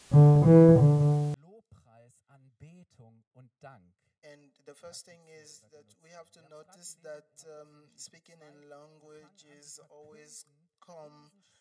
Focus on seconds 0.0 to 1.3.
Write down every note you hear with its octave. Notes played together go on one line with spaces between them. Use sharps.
D3
E3
D3